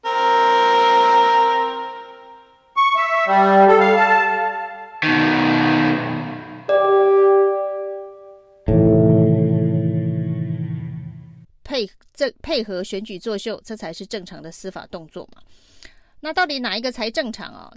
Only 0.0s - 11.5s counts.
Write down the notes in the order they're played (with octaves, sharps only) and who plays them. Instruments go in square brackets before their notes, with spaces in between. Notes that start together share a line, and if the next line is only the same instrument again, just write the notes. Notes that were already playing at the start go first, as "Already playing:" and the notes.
[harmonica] C4 A#4
[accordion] C#6
E5
G3
A4
F5
A5
[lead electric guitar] B2 D#3
[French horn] G4 [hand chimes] D5
[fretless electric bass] A2 [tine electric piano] C3 D#3 E3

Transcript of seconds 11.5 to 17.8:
配这配合选举作秀，这才是正常的司法动作嘛？那到底哪一个才正常啊？